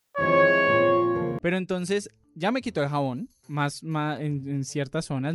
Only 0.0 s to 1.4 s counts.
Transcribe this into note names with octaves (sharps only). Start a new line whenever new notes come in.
F3 G#3 C4 E4 G#4 C#5
A#2 F3 C4 F4
C#3 F3 A#3